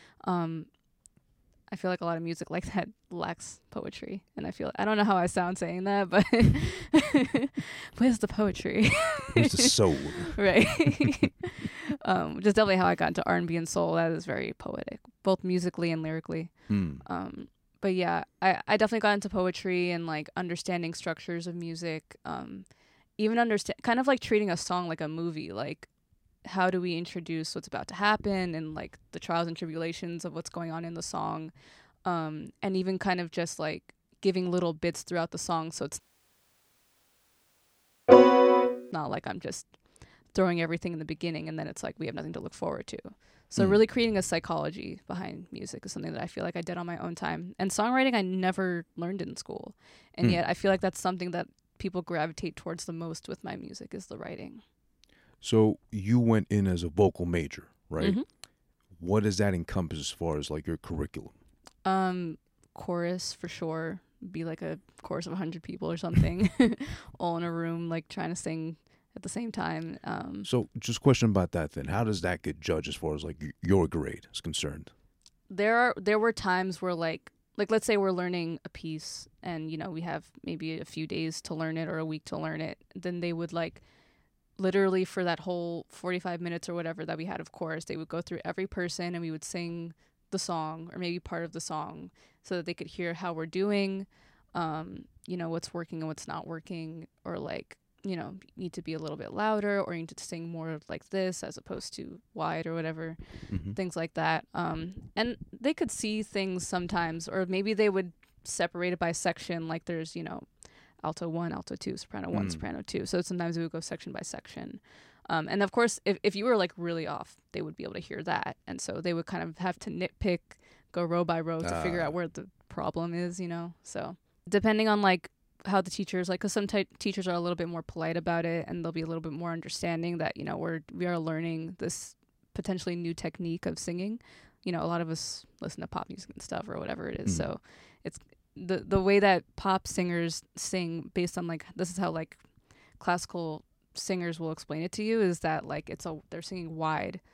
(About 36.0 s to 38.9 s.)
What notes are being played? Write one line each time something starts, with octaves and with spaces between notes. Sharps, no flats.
B3 C4 F#4 B4 C#5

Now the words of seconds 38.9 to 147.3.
not like i'm just throwing everything in the beginning and then it's like we have nothing to look forward to so Mm. really creating a psychology behind music is something that I feel like I did on my own time. And songwriting I never learned in school. And Hmm. yet I feel like that's something that people gravitate towards the most with my music is the writing. So you went in as a vocal major, right? Mhm. What does that encompass as far as like your curriculum? Um chorus for sure. Be like a chorus of 100 people or something all in a room like trying to sing at the same time. Um So just question about that then. How does that get judged as far as like your grade is concerned? there are there were times where like like let's say we're learning a piece and you know we have maybe a few days to learn it or a week to learn it then they would like literally for that whole 45 minutes or whatever that we had of course they would go through every person and we would sing the song or maybe part of the song so that they could hear how we're doing um you know what's working and what's not working or like you know you need to be a little bit louder or you need to sing more like this as opposed to wide or whatever things like that. Um, and they could see things sometimes, or maybe they would separate it by section. Like there's, you know, alto one, alto two, soprano one, Mm. soprano two. So sometimes we would go section by section. Um, and of course, if, if you were like really off, they would be able to hear that. And so they would kind of have to nitpick, go row by row to figure Ah. out where the problem is, you know? So depending on like how the teachers like because some t- teachers are a little bit more polite about it and they'll be a little bit more understanding that you know we're we are learning this potentially new technique of singing you know a lot of us listen to pop music and stuff or whatever it is Mm. so it's the the way that pop singers sing based on like this is how like classical singers will explain it to you is that like it's a they're singing wide